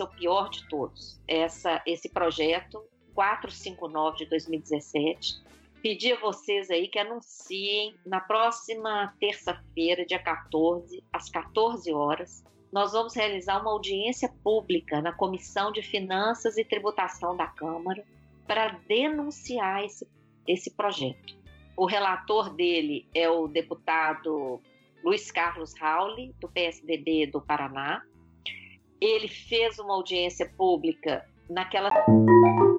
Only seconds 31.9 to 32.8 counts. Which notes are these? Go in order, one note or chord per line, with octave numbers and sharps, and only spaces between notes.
D#5 A5
A2
F4
F5 G5 D7
G4 A#5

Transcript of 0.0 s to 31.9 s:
é o pior de todos. Essa, esse projeto 459 de 2017. Pedir a vocês aí que anunciem na próxima terça-feira, dia 14, às 14 horas, nós vamos realizar uma audiência pública na Comissão de Finanças e Tributação da Câmara para denunciar esse, esse projeto. O relator dele é o deputado Luiz Carlos Rauli, do PSDB do Paraná. Ele fez uma audiência pública naquela